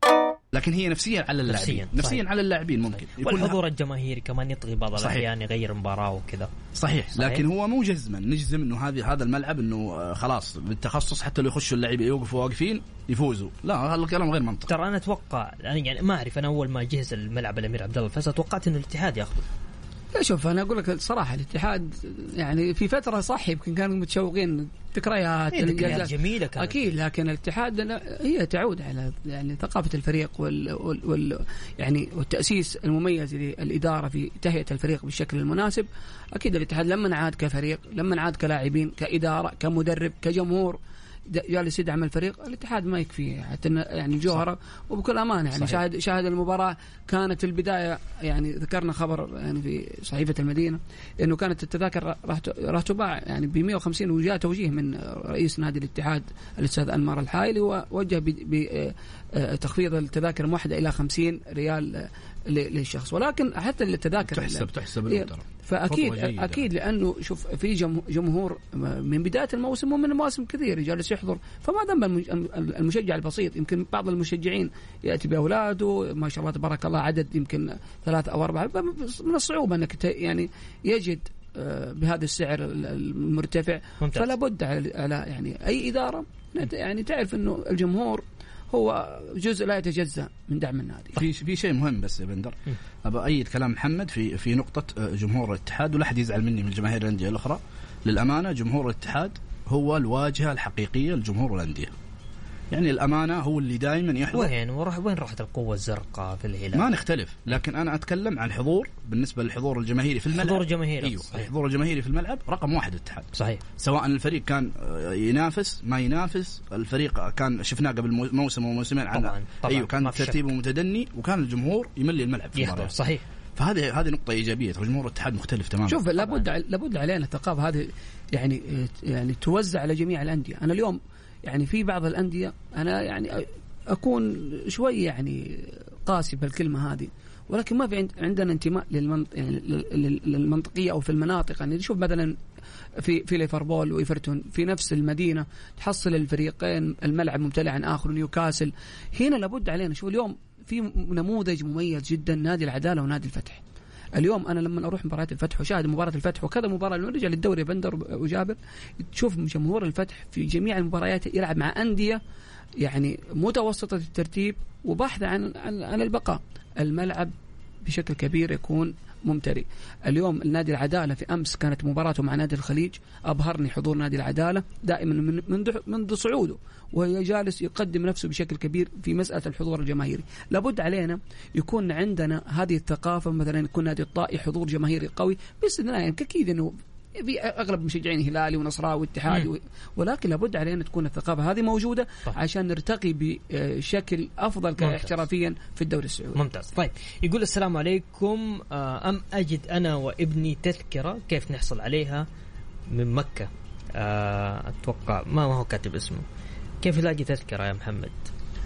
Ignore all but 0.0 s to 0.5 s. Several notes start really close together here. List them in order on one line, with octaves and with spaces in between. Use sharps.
D5 B3 D#4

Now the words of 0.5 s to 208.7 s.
لكن هي نفسيا على اللاعبين. نفسياً، نفسيا صحيح. على اللاعبين ممكن. يكون والحضور الجماهيري كمان يطغي بعض. الأحيان يغير مباراه وكذا. صحيح. صحيح. لكن هو مو جزما نجزم إنه هذه هذا الملعب إنه آه، خلاص بالتخصص حتى لو يخشوا اللعيبه يوقفوا واقفين يفوزوا. لا هذا الكلام غير منطقي. ترى أنا أتوقع أنا يعني ما أعرف أنا أول ما جهز الملعب الامير عبد الله الفيصل توقعت إنه الاتحاد ياخذه. لا شوف أنا أقول لك الصراحه الاتحاد يعني في فترة صح يمكن كانوا متشوقين ذكريات إيه، ذكريات. جميلة كانت أكيد لكن الاتحاد لا- هي تعود على يعني ثقافة الفريق وال, وال, وال يعني والتأسيس المميز للإدارة في تهيئة الفريق بالشكل المناسب أكيد الاتحاد لما عاد كفريق لما عاد كلاعبين كإدارة كمدرب كجمهور جالس يدعم الفريق الاتحاد ما يكفي حتى يعني جوهره وبكل أمانة يعني صحيح. شاهد شاهد المباراة كانت في البداية يعني ذكرنا خبر يعني في صحيفة المدينة إنه كانت التذاكر راح راح تباع يعني ب 150 وجاء توجيه من رئيس نادي الاتحاد الأستاذ أنمار الحايلي ووجه بتخفيض التذاكر الموحده إلى 50 ريال آه، للشخص ولكن حتى التذاكر تحسب تحسب إيه، فاكيد. أكيد لأنه شوف في جمه- جمهور من بداية الموسم ومن مواسم كثير جالس يحضر. فما ذنب المشجع البسيط. يمكن بعض المشجعين يأتي بأولاده ما شاء الله تبارك الله عدد يمكن ثلاث أو أربعة. من الصعوبة أنك يعني يجد آه، بهذا السعر ال- المرتفع. ممتاز. فلا بد على على يعني أي إدارة. يعني تعرف إنه الجمهور هو جزء لا يتجزأ من دعم النادي. في في شيء مهم بس يا بندر. ابى ايد كلام محمد في في نقطة آه، جمهور الاتحاد ولا حد يزعل مني من جماهير الأندية الأخرى. للأمانة جمهور الاتحاد هو الواجهة الحقيقية لجمهور الأندية. يعني الأمانة هو اللي دائما يحضر. وين وراح وين راحت القوة الزرقاء في الهلال؟ ما نختلف لكن أنا أتكلم عن الحضور بالنسبة للحضور الجماهيري في الملعب. حضور جماهيري، أيوه صحيح. الحضور الجماهيري في الملعب رقم واحد الاتحاد. صحيح. سواء الفريق كان آه، ينافس ما ينافس الفريق كان شفناه قبل مو- موسم أو موسمين عن طبعاً، طبعاً، أيوه كان. ترتيبه متدني وكان الجمهور يملي الملعب في يحضر صحيح. فهذه هذه نقطة إيجابية. ترى جمهور الاتحاد مختلف تماما. شوف لابد لابد علينا الثقافة هذه يعني يعني توزع على جميع الأندية. أنا اليوم يعني في بعض الأندية أنا يعني أكون شوي يعني قاسي بالكلمة هذه ولكن ما في عند عندنا انتماء للمنط يعني لل- لل- للمنطقية أو في المناطق. يعني شوف مثلا في في ليفربول وإيفرتون في نفس المدينة تحصل الفريقين الملعب ممتلئ عن آخر نيوكاسل. هنا لابد علينا شوف اليوم في نموذج مميز جدا نادي العدالة ونادي الفتح. اليوم أنا لما أروح مباراة الفتح وشاهد مباراة الفتح وكذا مباراة لما رجع للدوري بندر وجابر تشوف جمهور الفتح في جميع المباريات يلعب مع أندية يعني متوسطة الترتيب وبحث عن عن, عن البقاء. الملعب بشكل كبير يكون ممتلئ. اليوم النادي العدالة في أمس كانت مباراته مع نادي الخليج أبهرني حضور نادي العدالة دائما من منذ صعوده وهو جالس يقدم نفسه بشكل كبير في مسألة الحضور الجماهيري. لابد علينا يكون عندنا هذه الثقافة مثلا يكون نادي الطائي حضور جماهيري قوي باستثناء يعني أكيد إنه في أغلب مشجعين هلالي ونصراوي واتحادي ولكن لابد علينا تكون الثقافة هذه موجودة صح. عشان نرتقي بشكل أفضل. احترافيا في الدوري السعودي. ممتاز. طيب يقول السلام عليكم آه، أم أجد أنا وابني تذكرة كيف نحصل عليها من مكة؟ آه، أتوقع ما هو كاتب اسمه. كيف يلاقي تذكرة يا محمد؟